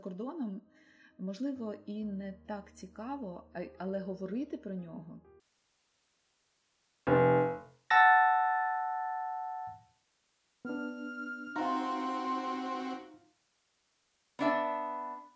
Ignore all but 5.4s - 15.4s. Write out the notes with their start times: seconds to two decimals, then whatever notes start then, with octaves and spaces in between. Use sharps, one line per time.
7.07 F1
7.90 F#5 A5 E6 A6 A#6
10.65 B3 D4 F6
11.56 C4 D#4 F4 F#4 A#5 C6
14.39 B3 D4 E5